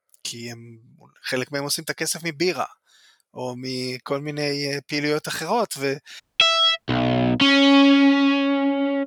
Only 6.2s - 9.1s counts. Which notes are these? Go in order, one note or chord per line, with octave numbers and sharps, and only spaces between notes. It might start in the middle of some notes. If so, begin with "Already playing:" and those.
E5
B1
C#4